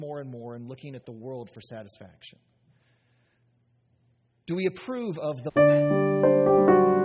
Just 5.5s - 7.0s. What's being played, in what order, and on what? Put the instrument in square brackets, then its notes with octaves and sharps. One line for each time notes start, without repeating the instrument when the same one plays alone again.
[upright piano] D3 D5
G3
D4 C5
G4
G3
F#4